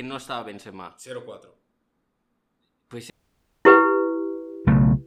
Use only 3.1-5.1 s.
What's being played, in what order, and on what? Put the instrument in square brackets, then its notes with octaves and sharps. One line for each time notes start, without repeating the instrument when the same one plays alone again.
[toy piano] E4 G4 B4
[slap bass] B1 C#3 A3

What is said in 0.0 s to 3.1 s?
no estaba Benzema. 0-4. Pues